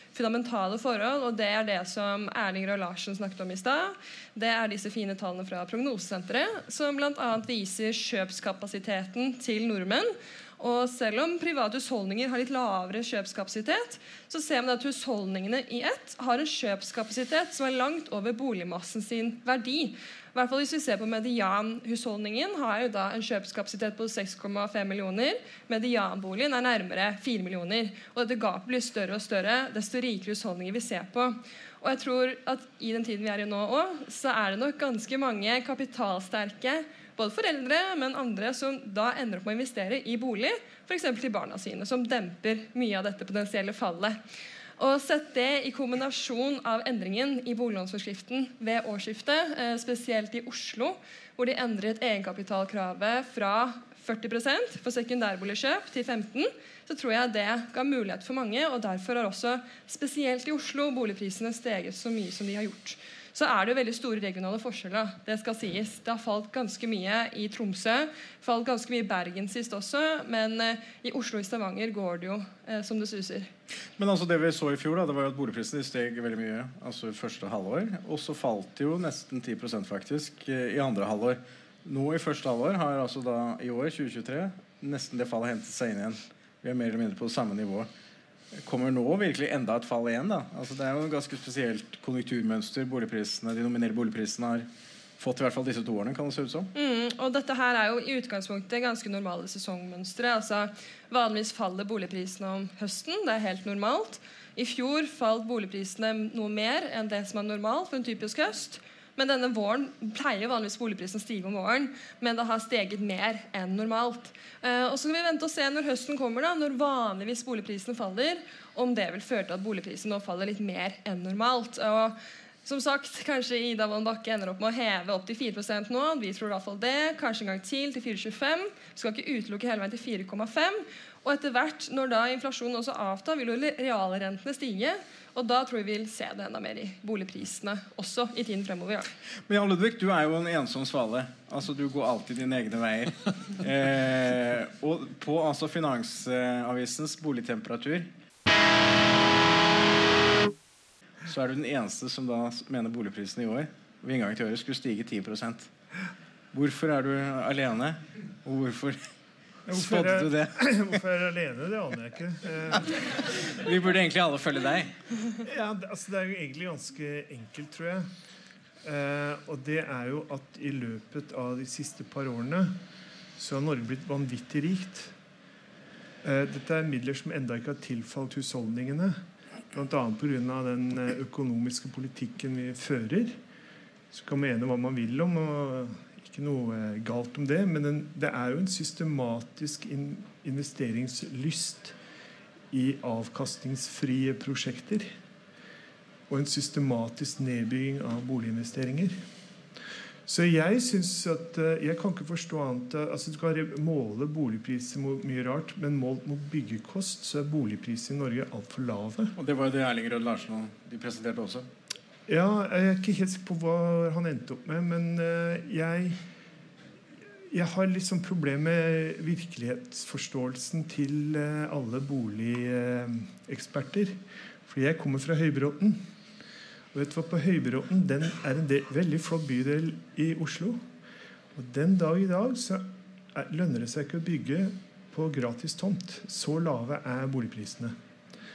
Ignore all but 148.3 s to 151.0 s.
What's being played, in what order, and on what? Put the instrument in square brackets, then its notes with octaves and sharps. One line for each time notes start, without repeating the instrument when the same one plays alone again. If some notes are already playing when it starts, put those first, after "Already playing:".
[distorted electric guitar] G#3 E4